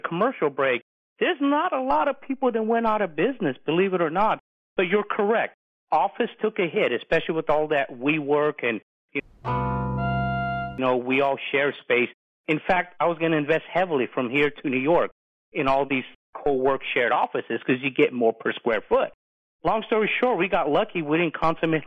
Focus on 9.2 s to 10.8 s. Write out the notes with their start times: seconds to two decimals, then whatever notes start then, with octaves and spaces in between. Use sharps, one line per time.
9.45 C2 B3 D4 F4 F#4
9.97 F5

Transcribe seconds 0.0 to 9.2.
commercial break. There's not a lot of people that went out of business, believe it or not. But you're correct. Office took a hit, especially with all that WeWork and, you